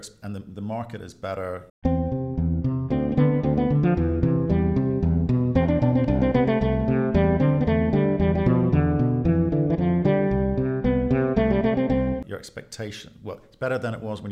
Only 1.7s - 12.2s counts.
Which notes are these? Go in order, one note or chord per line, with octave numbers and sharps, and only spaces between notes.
E2 C4
C3
E2
C3
D2 C4
C4
D3 B3
D2 C4
B3
D3
F3
E2 E3
C3 E3
E2 G3
C3
E2
B2
E2 C4
D4
B2 D4
C4
C2 D4
C4
C3 B3
A3
C2 A3
C3
E2 G3
D3 C4
B3
E2 A3
D3 G3
E2 G3
G3
B2 F3
E2 D3
B2
F2 E3
D3 E3
E3
F2 F3
D3 G3
C2
C3
C2 B3
C3
C2 A3
G3
C3 A3
C4
C2 C4